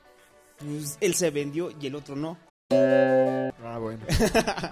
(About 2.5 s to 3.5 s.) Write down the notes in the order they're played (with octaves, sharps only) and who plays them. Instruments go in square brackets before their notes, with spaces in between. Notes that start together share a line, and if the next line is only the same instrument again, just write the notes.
[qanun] C3 [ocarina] C#5
[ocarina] C#5
C5
D5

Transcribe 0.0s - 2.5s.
Pues, él se vendió y el otro no.